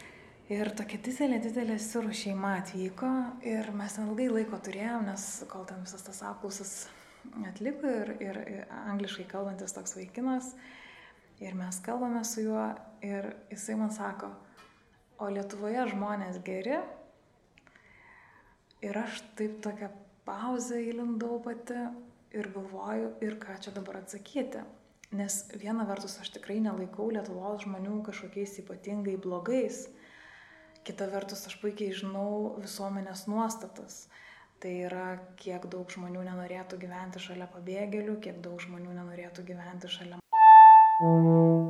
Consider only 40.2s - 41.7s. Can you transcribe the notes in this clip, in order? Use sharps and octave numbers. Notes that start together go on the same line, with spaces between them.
A5
E3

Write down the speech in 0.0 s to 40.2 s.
Ir tokia didelė, didelė sirų šeima atvyko ir mes ten ilgai laiko turėjom, nes kol ten visas tas apklausas atliko ir, ir, ir angliškai kalbantis toks vaikinas. Ir mes kalbame su juo ir jisai man sako, o Lietuvoje žmonės geri. Ir aš taip tokią pauzę įlindau pati ir galvoju, ir ką čia dabar atsakyti. Nes viena vertus aš tikrai nelaikau Lietuvos žmonių kažkokiais ypatingai blogais, kita vertus aš puikiai žinau visuomenės nuostatas. Tai yra, kiek daug žmonių nenorėtų gyventi šalia pabėgėlių, kiek daug žmonių nenorėtų gyventi šalia